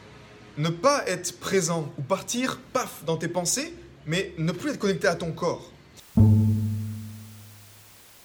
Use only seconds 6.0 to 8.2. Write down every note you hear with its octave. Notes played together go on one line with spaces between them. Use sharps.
G#2 A3